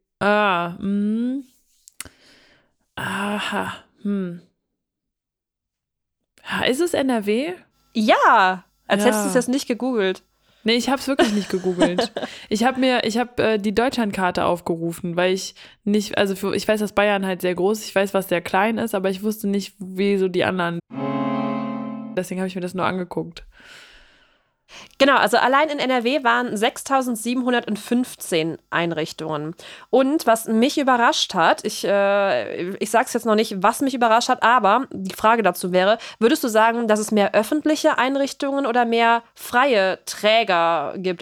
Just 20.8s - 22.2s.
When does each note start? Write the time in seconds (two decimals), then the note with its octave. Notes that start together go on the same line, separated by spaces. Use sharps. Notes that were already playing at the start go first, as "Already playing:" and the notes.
20.92 C#3 A3 C4